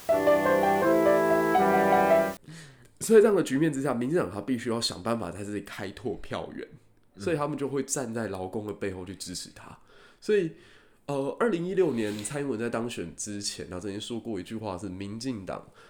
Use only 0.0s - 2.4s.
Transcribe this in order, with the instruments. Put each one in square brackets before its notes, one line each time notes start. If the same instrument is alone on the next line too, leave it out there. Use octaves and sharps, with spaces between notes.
[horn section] G2 E3 G3 D4 F#4 [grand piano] E5
[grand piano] D5
C5
G5
[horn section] E3 A3 E4 G4 [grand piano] C5
[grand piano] D5
E5
[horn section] F#2 E3 G3 [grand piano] F#5
[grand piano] F#5
F#5
E5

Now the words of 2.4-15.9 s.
所以这样的局面之下，民进党他必须要想办法在这里开拓票源。所以他们就会站在劳工的背后去支持他。所以，呃，二零一六年蔡英文在当选之前，他曾经说过一句话：是民进党